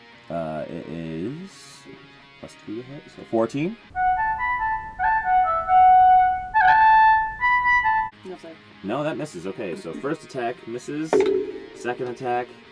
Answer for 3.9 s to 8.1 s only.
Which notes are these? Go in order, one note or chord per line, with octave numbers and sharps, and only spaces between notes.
F#5
A5
B5
A5
F#5
A5
F#5
E5
F#5
A5
F#5
A5
B5
B5
A5